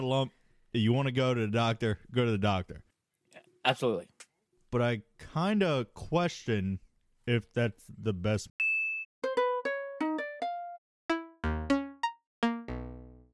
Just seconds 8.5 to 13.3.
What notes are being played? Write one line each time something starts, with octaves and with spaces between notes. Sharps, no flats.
E7
C5
B4
C#5
D#4
D5
F5
E4
D#2
C#4
A#5
A#3
B1